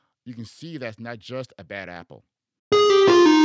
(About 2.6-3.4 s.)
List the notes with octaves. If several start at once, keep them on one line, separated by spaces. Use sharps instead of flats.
G#4
G4
F4
D#4